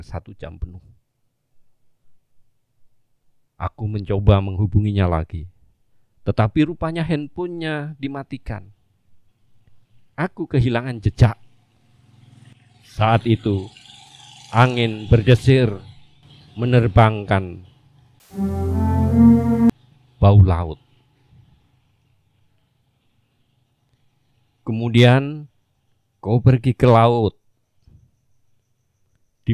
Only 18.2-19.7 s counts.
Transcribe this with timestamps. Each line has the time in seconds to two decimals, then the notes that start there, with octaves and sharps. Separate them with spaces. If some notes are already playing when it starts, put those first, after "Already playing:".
18.35 F2 C3 G3
18.74 A3
19.14 A#3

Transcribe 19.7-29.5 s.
bau laut. Kemudian kau pergi ke laut. Di